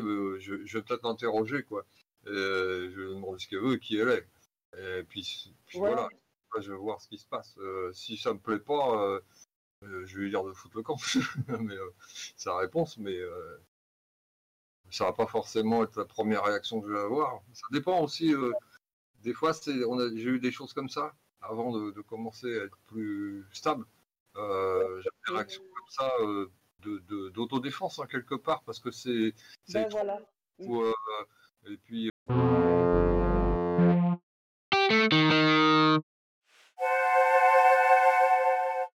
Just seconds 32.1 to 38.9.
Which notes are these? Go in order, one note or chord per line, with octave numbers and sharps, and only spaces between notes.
F2 B2
G1
F3
G4
A3
D#3
D#3
C5 F#5 A5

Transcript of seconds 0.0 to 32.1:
euh, je, je vais peut-être l'interroger. quoi. Et, euh, je vais demander ce qu'elle veut, qui elle est. Et puis, puis Ouais. voilà, je vais voir ce qui se passe. Euh, si ça me plaît pas, euh, euh, je vais lui dire de foutre le camp. mais euh, c'est la réponse, mais euh, ça va pas forcément être la première réaction que je vais avoir. Ça dépend aussi. euh, des fois, c'est, on a, j'ai eu des choses comme ça avant de, de commencer à être plus stable. Euh, j'avais des réactions comme ça euh, de, de- d'autodéfense hein, quelque part parce que c'est, Ben voilà. euh, et puis